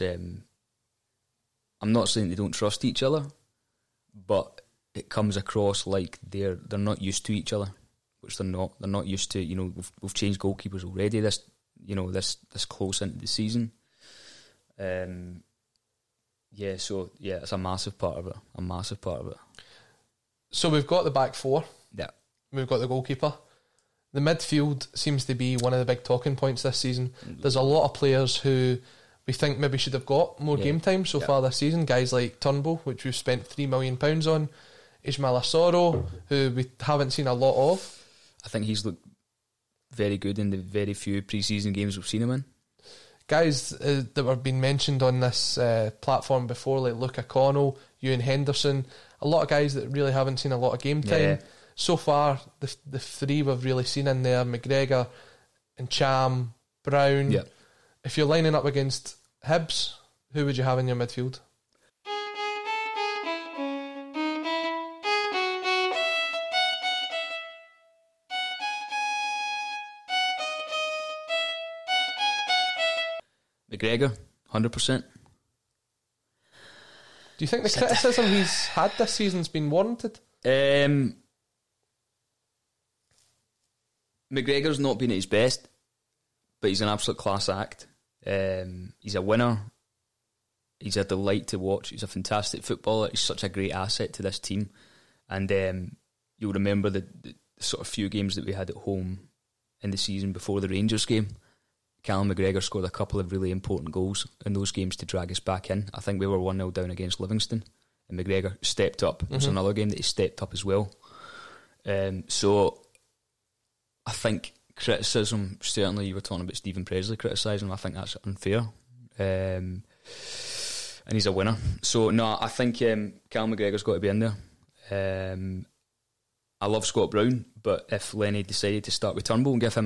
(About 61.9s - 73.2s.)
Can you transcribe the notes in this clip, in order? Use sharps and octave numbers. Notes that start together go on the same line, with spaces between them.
G#4
G#4
A4
G#4
E4
C#4
D#4
E4
G#4
F#4
F#4
E5
F#5
F#5
E5
F#5
G#5
G#5
F#5
D#5
D#5
E5
F#5
G#5
F#5
E5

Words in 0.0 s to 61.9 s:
Um, I'm not saying they don't trust each other, but it comes across like they're they're not used to each other, which they're not. They're not used to. You know, we've, we've changed goalkeepers already. This you know this this close into the season. Um, yeah, so yeah, it's a massive part of it. A massive part of it. So we've got the back four. Yeah. We've got the goalkeeper. The midfield seems to be one of the big talking points this season. Mm. There's a lot of players who we think maybe should have got more Yeah. game time so Yeah. far this season. Guys like Turnbull, which we've spent three million pounds on. Ismaila Soro, who we haven't seen a lot of. I think he's looked very good in the very few pre-season games we've seen him in. Guys uh, that were being mentioned on this uh, platform before, like Luca Connell, Ewan Henderson, a lot of guys that really haven't seen a lot of game time. Yeah. So far, the the three we've really seen in there, McGregor and Ntcham, Brown. If you're lining up against Hibs, who would you have in your midfield?